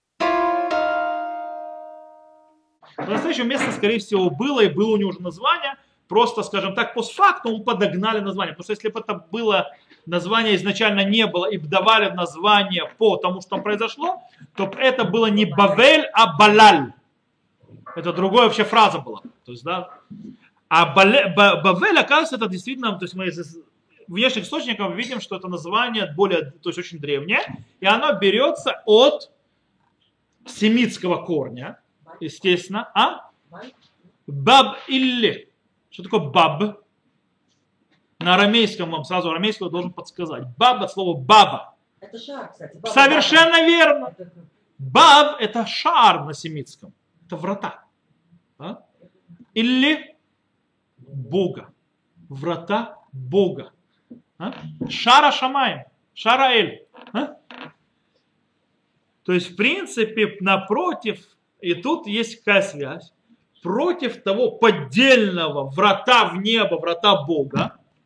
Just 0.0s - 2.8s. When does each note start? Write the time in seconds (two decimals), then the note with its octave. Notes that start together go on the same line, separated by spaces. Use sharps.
0.20 E4 F4 C#5 D5
0.71 D#4 F5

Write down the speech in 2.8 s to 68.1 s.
В настоящем место, скорее всего, было, и было у него уже название. Просто, скажем так, постфактум подогнали название. Потому что если бы это было название изначально не было, и давали название по тому, что там произошло, то это было не Бавель, а Балаль. Это другая вообще фраза была. То есть, да. А Бавель, оказывается, это действительно, то есть мы из внешних источников видим, что это название более, то есть очень древнее, и оно берется от семитского корня, естественно, а? Баб или. Что такое баб? На арамейском вам сразу арамейского должен подсказать. Баб от слова баба. Это шар, кстати. Баба, Совершенно баба. верно. Баб это шар на семитском. Это врата. А? Или Бога. Врата Бога. А? Шара Шамаем. Шара Эль. А? То есть, в принципе, напротив, и тут есть какая связь, против того поддельного врата в небо, врата Бога,